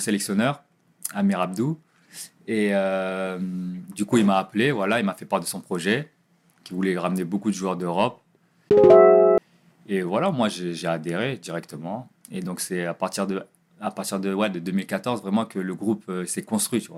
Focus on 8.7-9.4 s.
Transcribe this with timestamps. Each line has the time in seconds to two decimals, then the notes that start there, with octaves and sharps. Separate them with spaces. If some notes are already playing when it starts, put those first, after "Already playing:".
8.71 G#4
8.77 C5
8.84 F#4
8.90 E5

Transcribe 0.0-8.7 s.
sélectionneur, Amir Abdou. Et euh, du coup, il m'a appelé, voilà, il m'a fait part de son projet, qui voulait ramener beaucoup de joueurs d'Europe.